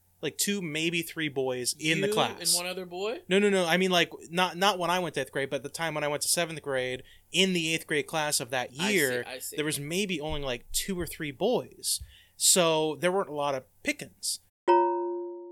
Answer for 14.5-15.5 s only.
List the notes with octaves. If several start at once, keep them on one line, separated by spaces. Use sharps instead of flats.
F4 C#5 A#5